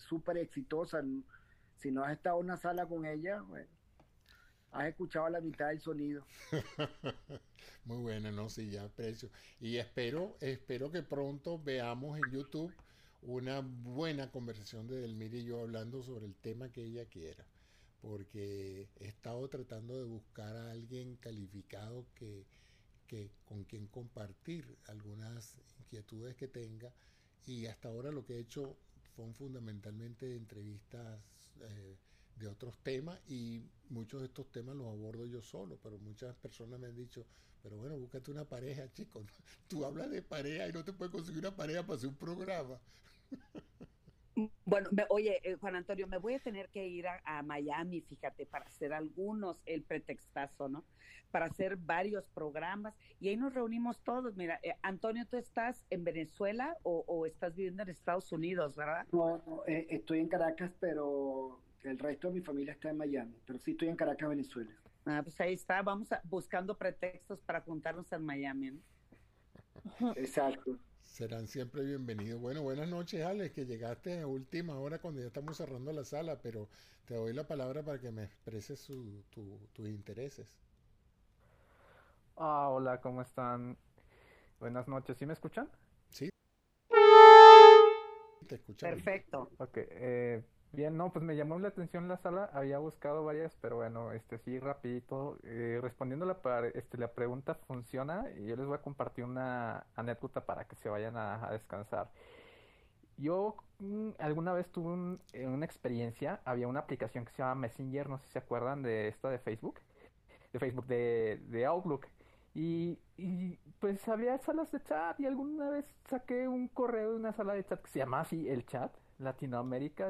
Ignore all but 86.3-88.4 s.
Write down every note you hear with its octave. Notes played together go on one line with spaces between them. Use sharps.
G#4 A4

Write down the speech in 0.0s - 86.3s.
súper exitosa. Si no has estado en una sala con ella, bueno, has escuchado la mitad del sonido. Muy buena, no, sí, ya aprecio. Y espero, espero que pronto veamos en YouTube una buena conversación de Delmira y yo hablando sobre el tema que ella quiera. Porque he estado tratando de buscar a alguien calificado que, que con quien compartir algunas inquietudes que tenga. Y hasta ahora lo que he hecho son fundamentalmente entrevistas eh, de otros temas y muchos de estos temas los abordo yo solo, pero muchas personas me han dicho, pero bueno, búscate una pareja, chicos. Tú hablas de pareja y no te puedes conseguir una pareja para hacer un programa. Bueno, oye, eh, Juan Antonio, me voy a tener que ir a, Miami, fíjate, para hacer algunos, el pretextazo, ¿no? Para hacer varios programas y ahí nos reunimos todos. Mira, eh, Antonio, ¿tú estás en Venezuela o, estás viviendo en Estados Unidos, verdad? No, eh, estoy en Caracas, pero el resto de mi familia está en Miami, pero sí estoy en Caracas, Venezuela. Ah, pues ahí está, vamos buscando pretextos para juntarnos en Miami. Exacto. Serán siempre bienvenidos. Bueno, buenas noches, Alex, que llegaste a última hora cuando ya estamos cerrando la sala, pero te doy la palabra para que me expreses tus intereses. Ah, hola, ¿cómo están? Buenas noches, ¿sí me escuchan? Sí,